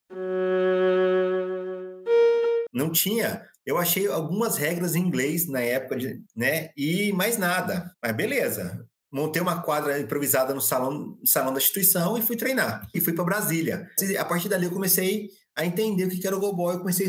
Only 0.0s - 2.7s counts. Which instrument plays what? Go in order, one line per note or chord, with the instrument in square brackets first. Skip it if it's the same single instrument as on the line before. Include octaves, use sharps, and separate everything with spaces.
[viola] F#3
A#4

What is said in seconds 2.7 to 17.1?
Não tinha. Eu achei algumas regras em inglês na época, de, né? E mais nada. Mas beleza montei uma quadra improvisada no salão, no salão da instituição e fui treinar. E fui para Brasília. A partir dali eu comecei a entender o que era o goalball e comecei a